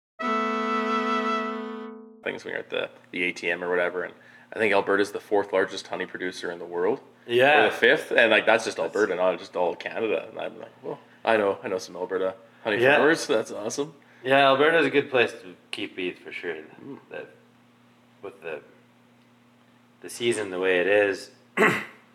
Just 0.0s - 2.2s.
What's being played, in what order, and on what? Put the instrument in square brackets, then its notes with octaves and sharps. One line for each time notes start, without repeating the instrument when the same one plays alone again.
[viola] A3 B3 [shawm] E5